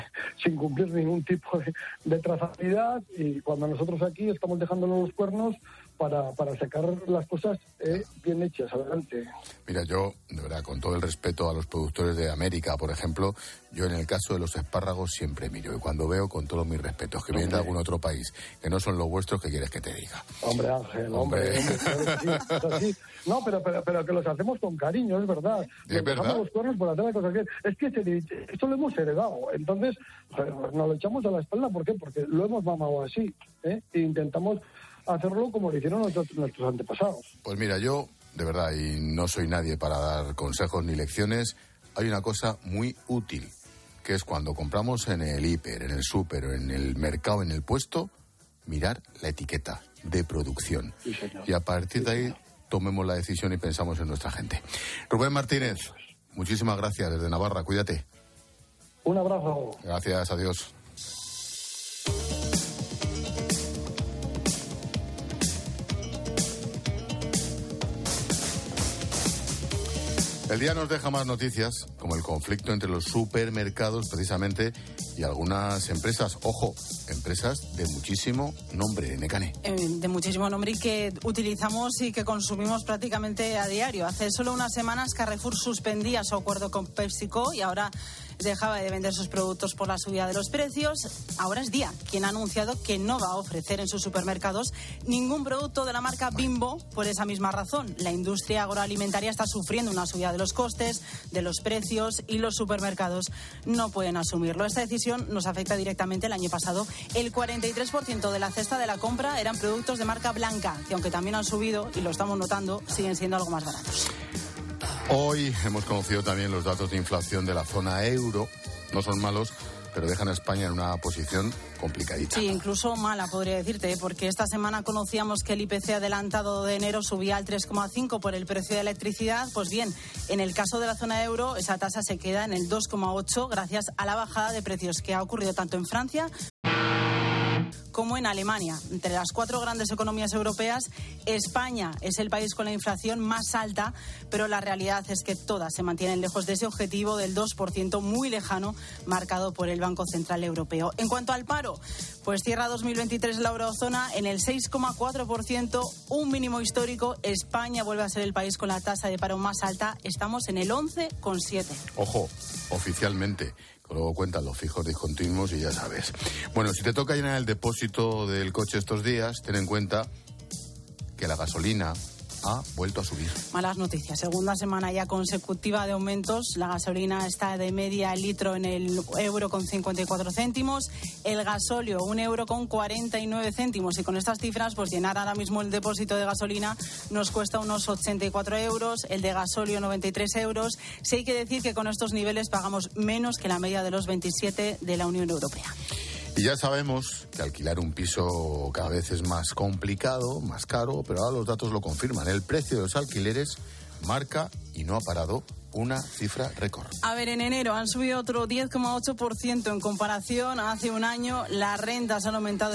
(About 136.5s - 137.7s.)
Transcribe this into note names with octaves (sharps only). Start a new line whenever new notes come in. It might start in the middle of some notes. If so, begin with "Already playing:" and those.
A#2 E3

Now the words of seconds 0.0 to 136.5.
sin cumplir ningún tipo de, de trazabilidad y cuando nosotros aquí estamos dejándonos los cuernos para, para sacar las cosas eh, bien hechas adelante. Mira, yo, de verdad, con todo el respeto a los productores de América, por ejemplo, yo en el caso de los espárragos siempre miro y cuando veo, con todos mis respetos, que vienen de algún otro país, que no son los vuestros, ¿qué quieres que te diga? Hombre, Ángel, hombre. no, pero, pero, pero, que los hacemos con cariño, es verdad. Es verdad. los cuernos por hacer las cosas bien. Es que esto lo hemos heredado. Entonces, nos lo echamos a la espalda. ¿Por qué? Porque lo hemos mamado así. ¿eh? E intentamos hacerlo como lo hicieron nuestros, nuestros antepasados. Pues mira, yo, de verdad, y no soy nadie para dar consejos ni lecciones, hay una cosa muy útil, que es cuando compramos en el hiper, en el súper, en el mercado, en el puesto, mirar la etiqueta de producción. y a partir de ahí tomemos la decisión y pensamos en nuestra gente. Rubén Martínez, muchísimas gracias desde Navarra, cuídate. Un abrazo. Gracias, adiós. El día nos deja más noticias, como el conflicto entre los supermercados precisamente y algunas empresas, ojo, empresas de muchísimo nombre, Necane. Eh, de muchísimo nombre y que utilizamos y que consumimos prácticamente a diario. Hace solo unas semanas Carrefour suspendía su acuerdo con PepsiCo y ahora dejaba de vender sus productos por la subida de los precios. Ahora es Día quien ha anunciado que no va a ofrecer en sus supermercados ningún producto de la marca Bimbo por esa misma razón. La industria agroalimentaria está sufriendo una subida de los costes, de los precios y los supermercados no pueden asumirlo. Esta decisión nos afecta directamente. El año pasado el 43% de la cesta de la compra eran productos de marca blanca, que aunque también han subido, y lo estamos notando, siguen siendo algo más baratos. Hoy hemos conocido también los datos de inflación de la zona euro. No son malos, pero dejan a España en una posición complicadita. Sí, incluso mala, podría decirte, ¿eh? porque esta semana conocíamos que el IPC adelantado de enero subía al 3,5 por el precio de electricidad. Pues bien, en el caso de la zona euro, esa tasa se queda en el 2,8 gracias a la bajada de precios que ha ocurrido tanto en Francia